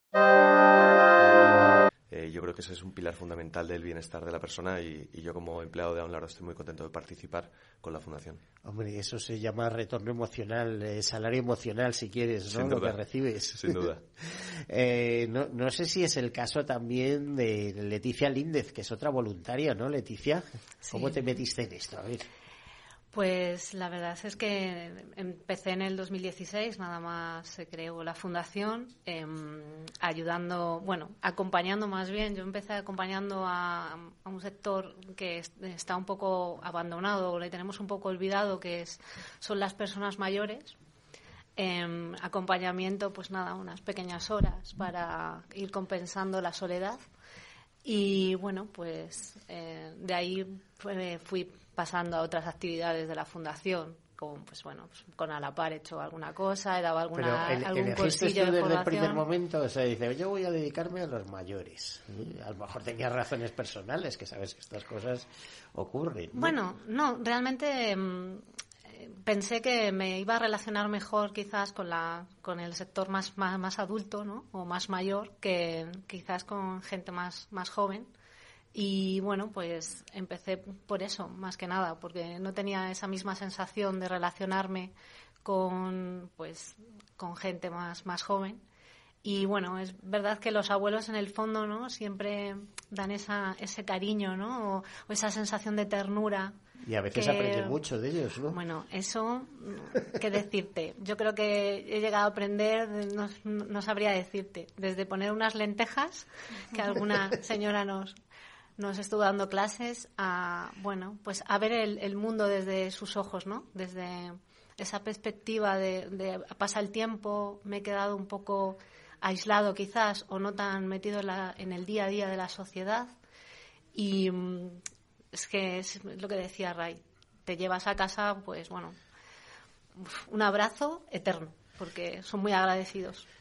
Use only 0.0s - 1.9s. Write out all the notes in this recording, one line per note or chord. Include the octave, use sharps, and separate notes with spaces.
G3 C5 D#5
D4
G3
F4
F4
G#2
D4
G3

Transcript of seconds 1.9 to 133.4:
eh, yo creo que ese es un pilar fundamental del bienestar de la persona y, yo como empleado de AUNLAR estoy muy contento de participar con la Fundación. Hombre, eso se llama retorno emocional, eh, salario emocional si quieres, ¿no? Lo que recibes. Sin duda. Eh, no, no sé si es el caso también de Leticia Líndez, que es otra voluntaria, ¿no, Leticia? ¿Cómo te metiste en esto? A ver. Pues la verdad es que empecé en el 2016, nada más se creó la fundación, em, ayudando, bueno, acompañando más bien. Yo empecé acompañando a, un sector que está un poco abandonado, le tenemos un poco olvidado, que es, son las personas mayores. Em, acompañamiento, pues nada, unas pequeñas horas para ir compensando la soledad. Y bueno, pues eh, de ahí fui pasando a otras actividades de la fundación con pues bueno pues, con a la par he hecho alguna cosa he dado alguna Pero el, algún cursillo de desde el primer momento o sea dice yo voy a dedicarme a los mayores a lo mejor tenía razones personales que sabes que estas cosas ocurren ¿no? bueno no realmente mm, eh, pensé que me iba a relacionar mejor quizás con la con el sector más más, más adulto no o más mayor que quizás con gente más más joven y bueno, pues empecé por eso, más que nada, porque no tenía esa misma sensación de relacionarme con, pues, con gente más, más joven. Y bueno, es verdad que los abuelos en el fondo, ¿no? Siempre dan esa, ese cariño, ¿no? O, o esa sensación de ternura. y a veces que- aprendes mucho de ellos no Bueno, eso, ¿qué decirte? Yo creo que he llegado a aprender, no, no sabría decirte, desde poner unas lentejas, que alguna señora nos, nos estuvo dando clases, a, bueno, pues a ver el, el mundo desde sus ojos, ¿no? Desde esa perspectiva de, de pasa el tiempo, me he quedado un poco aislado quizás o no tan metido en, la- en el día a día de la sociedad y mm, es que es lo que decía Ray, te llevas a casa, pues bueno, un abrazo eterno, porque son muy agradecidos.